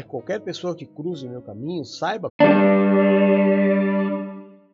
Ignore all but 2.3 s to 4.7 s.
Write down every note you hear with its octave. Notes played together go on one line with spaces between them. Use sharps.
G3 D4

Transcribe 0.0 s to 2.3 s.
que qualquer pessoa que cruze o meu caminho saiba